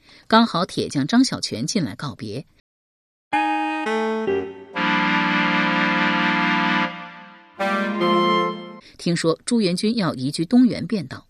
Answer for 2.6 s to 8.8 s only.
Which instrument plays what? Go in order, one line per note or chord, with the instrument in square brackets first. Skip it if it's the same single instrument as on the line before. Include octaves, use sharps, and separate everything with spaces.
[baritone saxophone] D#4 [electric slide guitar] G#5
[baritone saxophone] A3
[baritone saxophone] F#2 [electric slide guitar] G4
[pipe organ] F3 G3 A#3 D4 E4
[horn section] G3 [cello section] G#3 A#3 F4
[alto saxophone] F3 [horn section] A4 C6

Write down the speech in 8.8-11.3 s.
听说朱元军要移居东园，便道：‘